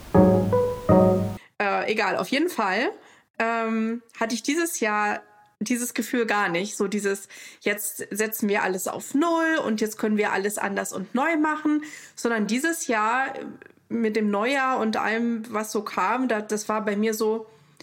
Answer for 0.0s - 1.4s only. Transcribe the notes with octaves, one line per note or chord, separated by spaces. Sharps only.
G#2 F#3 G#4
B4
G#2 F#3 D#5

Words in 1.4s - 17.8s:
Äh, egal, auf jeden Fall ähm, hatte ich dieses Jahr dieses Gefühl gar nicht. So dieses, jetzt setzen wir alles auf Null und jetzt können wir alles anders und neu machen, sondern dieses Jahr äh, mit dem Neujahr und allem, was so kam, das, das war bei mir so,